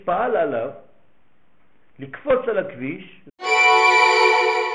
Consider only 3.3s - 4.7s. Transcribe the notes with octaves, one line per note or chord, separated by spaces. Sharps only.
F#4 A4 B4 B5 D7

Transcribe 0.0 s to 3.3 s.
פעל עליו לקפוץ על הכביש